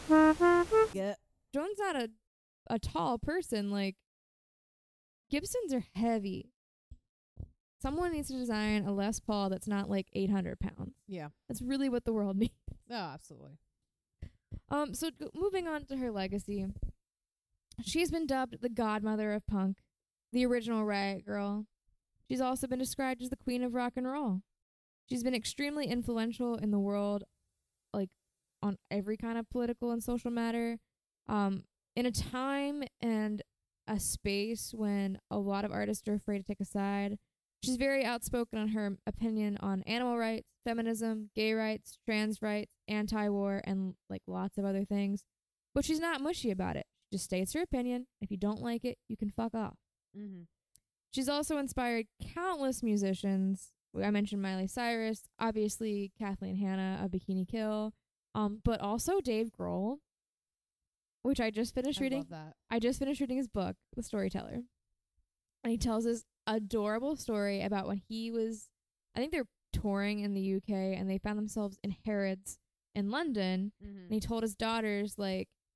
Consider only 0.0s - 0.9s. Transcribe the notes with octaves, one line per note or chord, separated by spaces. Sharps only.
D#4
F4
A4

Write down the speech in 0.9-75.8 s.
get. Joan's not a a tall person. Like Gibsons are heavy. Someone needs to design a Les Paul that's not like 800 pounds. Yeah. That's really what the world needs. Oh, absolutely. Um, so g- moving on to her legacy, she's been dubbed the godmother of punk, the original Riot Girl. She's also been described as the queen of rock and roll. She's been extremely influential in the world, like on every kind of political and social matter. Um, in a time and a space when a lot of artists are afraid to take a side, she's very outspoken on her opinion on animal rights, feminism, gay rights, trans rights, anti-war, and like lots of other things. But she's not mushy about it. Just states her opinion. If you don't like it, you can fuck off. Mm-hmm. She's also inspired countless musicians. I mentioned Miley Cyrus, obviously Kathleen Hanna of Bikini Kill, um, but also Dave Grohl, which I just finished I reading. love that. I just finished reading his book, The Storyteller. And he tells this adorable story about when he was, I think they're touring in the UK and they found themselves in Harrods in London. Mm-hmm. And he told his daughters, like,